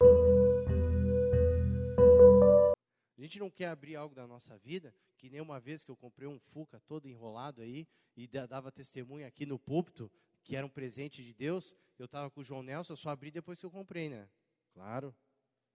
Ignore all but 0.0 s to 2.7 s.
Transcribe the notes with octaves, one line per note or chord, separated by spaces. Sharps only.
E2 B2 G3 B4
E2 B2 G3
E2 B2 G3
E2 B2 G3 B4
B4
D5